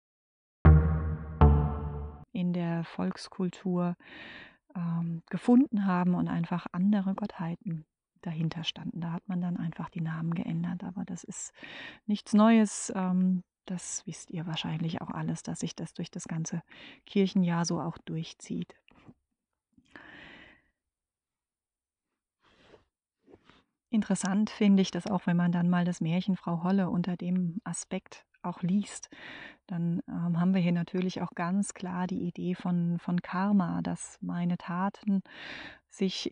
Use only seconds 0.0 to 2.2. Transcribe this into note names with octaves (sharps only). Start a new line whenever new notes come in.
D#2 D#3
D2 D3